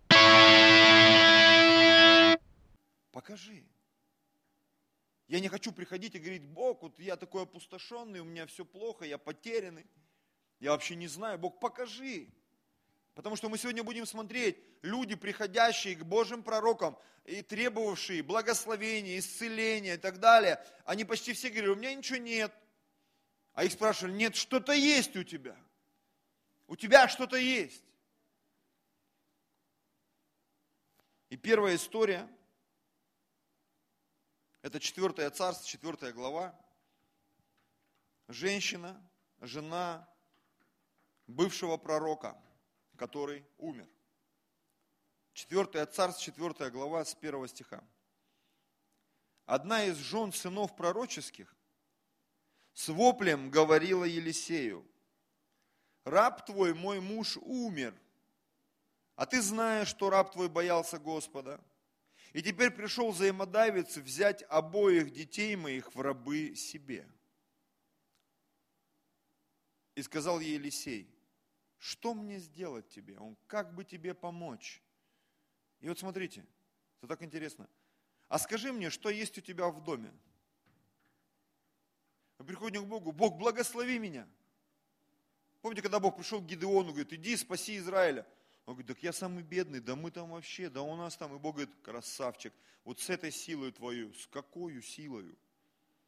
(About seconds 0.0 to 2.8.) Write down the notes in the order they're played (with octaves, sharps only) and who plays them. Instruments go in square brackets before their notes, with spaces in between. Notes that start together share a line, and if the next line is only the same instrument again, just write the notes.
[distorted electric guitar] E4 C#5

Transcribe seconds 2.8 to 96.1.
Покажи. Я не хочу приходить и говорить, Бог, вот я такой опустошенный, у меня все плохо, я потерянный, я вообще не знаю. Бог, покажи. Потому что мы сегодня будем смотреть, люди, приходящие к Божьим пророкам и требовавшие благословения, исцеления и так далее, они почти все говорили, у меня ничего нет. А их спрашивали, нет, что-то есть у тебя. У тебя что-то есть. И первая история, это 4 царство, 4 глава. Женщина, жена бывшего пророка, который умер. 4 царство, 4 глава с 1 стиха. Одна из жен сынов пророческих с воплем говорила Елисею, раб твой, мой муж, умер– а ты знаешь, что раб твой боялся Господа. И теперь пришел взаимодавец взять обоих детей моих в рабы себе. И сказал ей Елисей, что мне сделать тебе? Он, как бы тебе помочь? И вот смотрите, это так интересно. А скажи мне, что есть у тебя в доме? Мы приходим к Богу, Бог, благослови меня. Помните, когда Бог пришел к Гидеону, говорит, иди спаси Израиля. Он говорит, так я самый бедный, да мы там вообще, да у нас там. И Бог говорит, красавчик, вот с этой силой твою, с какой силою?